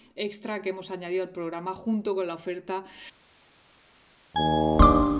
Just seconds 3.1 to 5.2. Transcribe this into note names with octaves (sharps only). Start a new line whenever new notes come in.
D#2 G#5
C#4 D4 C6 D6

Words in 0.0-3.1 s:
extra que hemos añadido al programa junto con la oferta